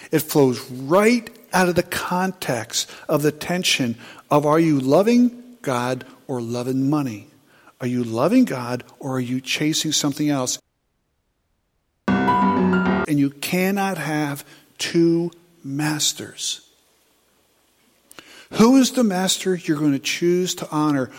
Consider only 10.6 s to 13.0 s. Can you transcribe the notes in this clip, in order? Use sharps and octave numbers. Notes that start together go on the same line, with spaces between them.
C2
B5
G2
F#2
F6
D#1